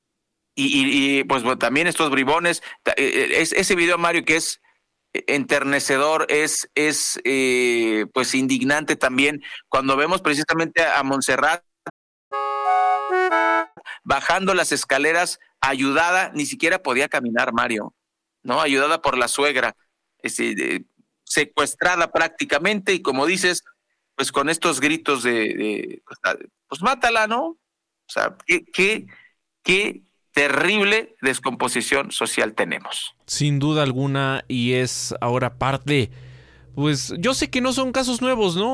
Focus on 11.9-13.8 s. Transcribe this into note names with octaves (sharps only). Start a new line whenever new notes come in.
G#4 C#5
F#5
F#4
E4 A4 F#5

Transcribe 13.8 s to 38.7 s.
bajando las escaleras ayudada, ni siquiera podía caminar, Mario, ¿no? Ayudada por la suegra, este, secuestrada prácticamente, y como dices, pues con estos gritos de, de, pues mátala, ¿no? O sea, qué, qué, qué terrible descomposición social tenemos. Sin duda alguna, y es ahora parte. Pues yo sé que no son casos nuevos, ¿no?